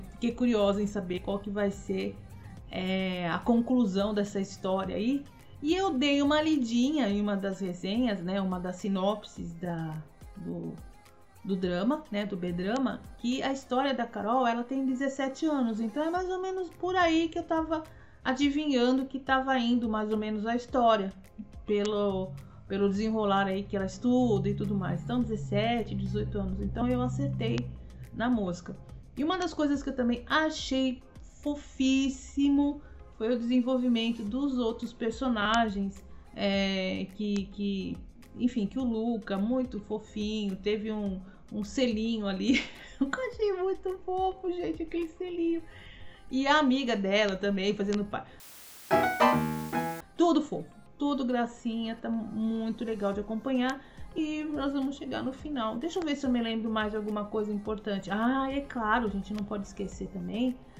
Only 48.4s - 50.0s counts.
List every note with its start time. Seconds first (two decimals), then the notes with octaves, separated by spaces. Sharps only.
48.91 B1 G4 E5 G#5
49.03 F#5
49.20 D5 D#5 G5 A5 B5 C6
49.33 D#2
49.73 E3 G#5